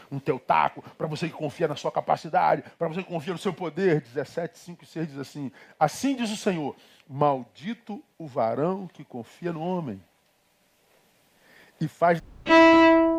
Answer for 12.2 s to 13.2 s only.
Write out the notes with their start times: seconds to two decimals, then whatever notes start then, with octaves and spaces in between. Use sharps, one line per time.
12.47 E4